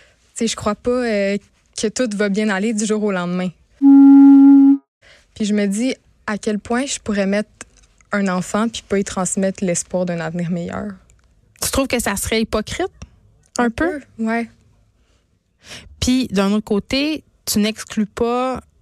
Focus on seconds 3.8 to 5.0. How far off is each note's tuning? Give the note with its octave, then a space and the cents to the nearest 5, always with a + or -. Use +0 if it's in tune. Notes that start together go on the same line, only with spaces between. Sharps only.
C#4 -5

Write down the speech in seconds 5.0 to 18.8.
Puis je me dis à quel point je pourrais mettre un enfant puis pas y transmettre l'espoir d'un avenir meilleur. Tu trouves que ça serait hypocrite? Un, peu? peu? Ouais. Puis d'un autre côté, tu n'exclus pas